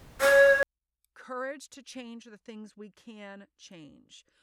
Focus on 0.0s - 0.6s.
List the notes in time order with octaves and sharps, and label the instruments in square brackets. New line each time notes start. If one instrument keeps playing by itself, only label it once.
[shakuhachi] C#5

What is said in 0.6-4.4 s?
Courage to change the things we can change.